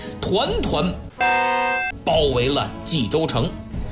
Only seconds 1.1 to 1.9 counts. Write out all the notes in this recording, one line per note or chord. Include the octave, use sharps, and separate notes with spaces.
B3 C5 F#5 A#5 G6 C7 E7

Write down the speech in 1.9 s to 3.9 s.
包围了冀州城。